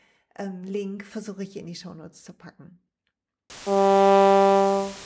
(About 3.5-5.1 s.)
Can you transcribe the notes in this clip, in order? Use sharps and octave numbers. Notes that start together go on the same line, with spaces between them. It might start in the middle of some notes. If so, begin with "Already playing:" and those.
G3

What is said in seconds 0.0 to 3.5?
ähm, Link versuche ich in die Show Notes zu packen.